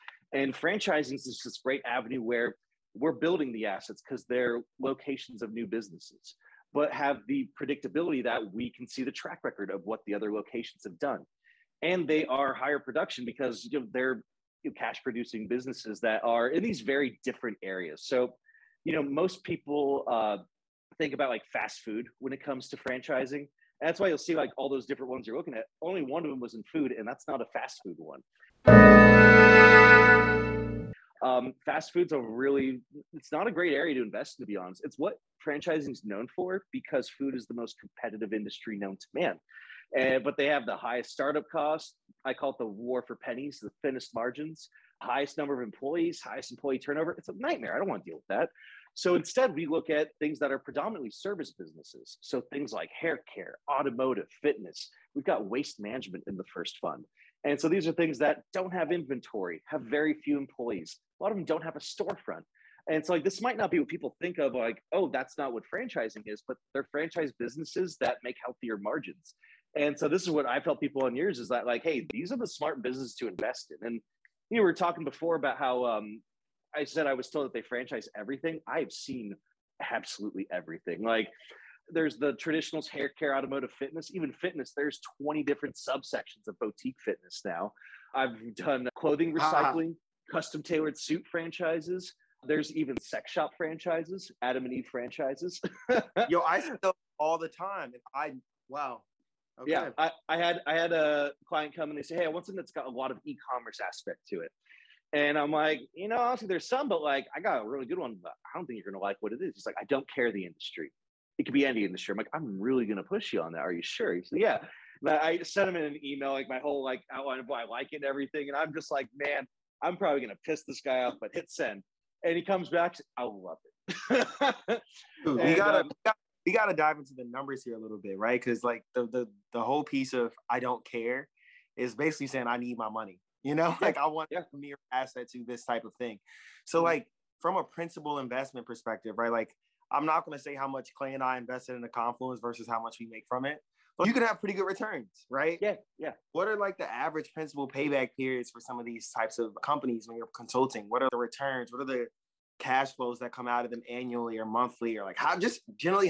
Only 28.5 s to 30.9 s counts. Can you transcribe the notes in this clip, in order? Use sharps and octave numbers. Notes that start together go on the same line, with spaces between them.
A#1 G#3 B3 A4 D#5